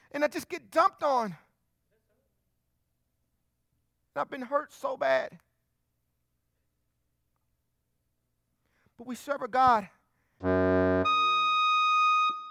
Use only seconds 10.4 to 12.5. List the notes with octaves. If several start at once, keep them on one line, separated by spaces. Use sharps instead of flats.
F#2
D#6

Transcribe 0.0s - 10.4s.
and I just get dumped on. I've been hurt so bad. But we serve a God